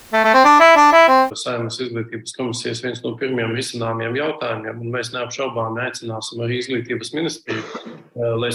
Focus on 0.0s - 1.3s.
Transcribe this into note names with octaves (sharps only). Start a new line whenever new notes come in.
A3
A3
C4
D4
E4
D4
E4
C4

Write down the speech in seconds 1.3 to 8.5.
Saimnes izglītības komisijas viens no pirmiem risināmiem jautājumiem, mēs neapšaubām aicināsim arī izglītības ministriju, eh, lai